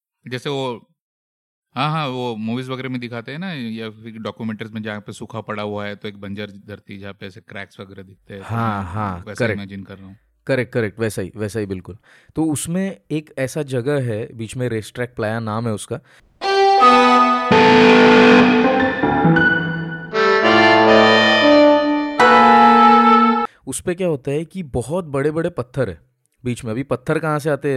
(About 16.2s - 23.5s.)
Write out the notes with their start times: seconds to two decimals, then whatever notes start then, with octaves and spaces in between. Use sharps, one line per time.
16.42 G4
16.81 B3 E5 F#5 A5 D#6
17.52 B3 A4
18.64 C4
18.80 A6
19.03 D2
19.24 E3
19.36 F#6
20.14 G3 A3
20.44 A2 F4 D5
20.88 D5 D#5
21.43 D4
22.20 A#3 F#4 A4 B4 G#5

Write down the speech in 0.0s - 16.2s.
जैसे वो हाँ हाँ वो मूवीज़ वगैरह में दिखाते हैं ना या फिर डॉक्यूमेंट्रीज में जहाँ पे सूखा पड़ा हुआ है तो एक बंजर धरती जहाँ पे ऐसे क्रैक्स वगैरह दिखते हैं तो हाँ, हाँ, इमेजिन कर रहा हूँ। करेक्ट करेक्ट वैसा ही वैसा ही बिल्कुल। तो उसमें एक ऐसा जगह है बीच में रेस ट्रैक प्लाया नाम है उसका